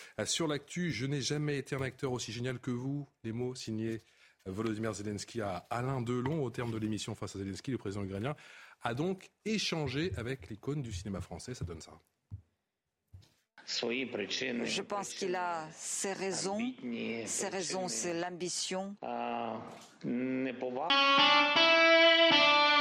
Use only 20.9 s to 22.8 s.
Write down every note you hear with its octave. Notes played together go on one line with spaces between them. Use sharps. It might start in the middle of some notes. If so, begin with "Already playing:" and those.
Already playing: C#4
D4
E4
D4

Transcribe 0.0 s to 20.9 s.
Sur l'actu, je n'ai jamais été un acteur aussi génial que vous. Les mots signés Volodymyr Zelensky à Alain Delon au terme de l'émission face à Zelensky, le président ukrainien a donc échangé avec l'icône du cinéma français. Ça donne ça. Je pense qu'il a ses raisons. Ses raisons, c'est l'ambition, c'est